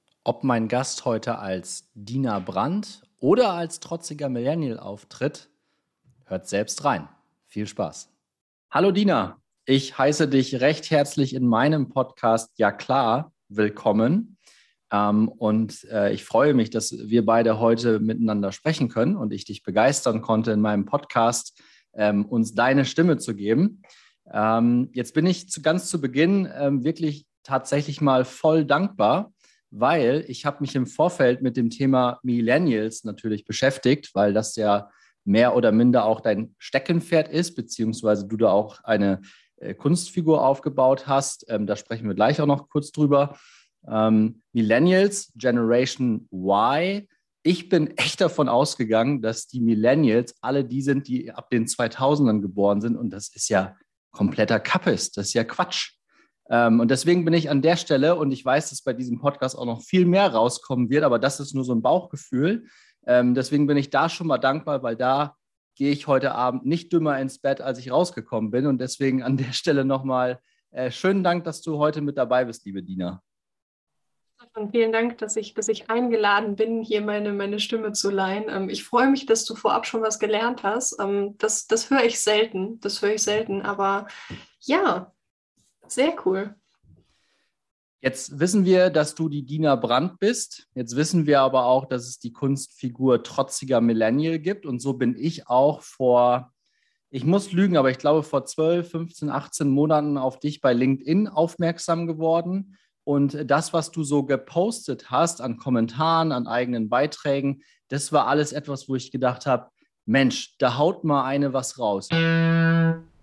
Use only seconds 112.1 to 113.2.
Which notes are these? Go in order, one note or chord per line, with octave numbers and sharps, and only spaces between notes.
E3